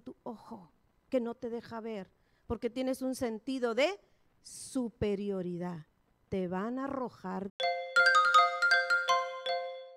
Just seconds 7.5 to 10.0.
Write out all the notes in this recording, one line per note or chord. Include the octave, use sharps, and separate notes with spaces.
C5 F5
C5 F5 F6
G6
D#6
F6
C5 F5 D#6
F6
C5 F5 G6
F6
C5 F5 C6
C5 F5